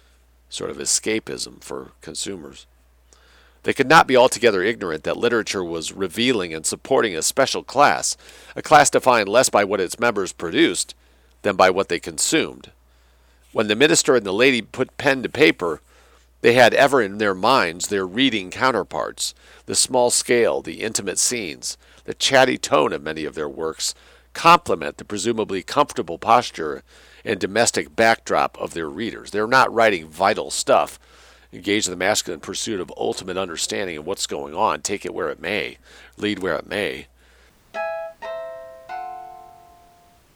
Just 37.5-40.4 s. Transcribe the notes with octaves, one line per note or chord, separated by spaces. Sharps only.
E5 G#5
C5 E5 A#5
F4 A4 F#5 C6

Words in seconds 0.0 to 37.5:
Sort of escapism for consumers. They could not be altogether ignorant that literature was revealing and supporting a special class, a class defined less by what its members produced than by what they consumed. When the minister and the lady put pen to paper, they had ever in their minds their reading counterparts, the small scale, the intimate scenes, the chatty tone of many of their works complement the presumably comfortable posture and domestic backdrop of their readers. They're not writing vital stuff engage in the masculine pursuit of ultimate understanding of what's going on, take it where it may, lead where it may.